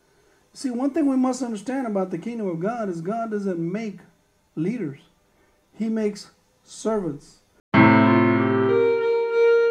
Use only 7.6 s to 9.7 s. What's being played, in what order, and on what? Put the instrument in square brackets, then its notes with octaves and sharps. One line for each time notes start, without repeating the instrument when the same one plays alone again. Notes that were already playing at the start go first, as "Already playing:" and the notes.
[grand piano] A2 C3 [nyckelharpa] E4
[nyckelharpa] F4
G4
A#4
A#4
A#4